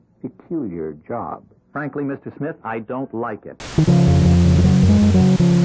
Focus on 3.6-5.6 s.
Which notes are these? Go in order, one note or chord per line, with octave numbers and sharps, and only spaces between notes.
D#3
C#3 F3
F2
F2
C#3
F3
C#3 F#3
F#2
G#3
F#2
F#3
C#3
C#3 F3